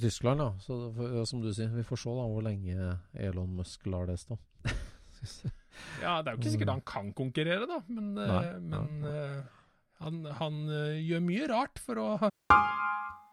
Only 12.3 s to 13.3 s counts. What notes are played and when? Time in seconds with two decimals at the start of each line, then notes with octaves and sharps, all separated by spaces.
12.50 G#5 C6 D6 D#6 F6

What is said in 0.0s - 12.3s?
Tyskland, da. Så ja, som du sier, vi får se da hvor lenge Elon Musk lar det stå. ja, det er jo ikke sikkert han kan konkurrere, da. Men, eh, Nei, men eh, han, han eh, gjør mye rart for å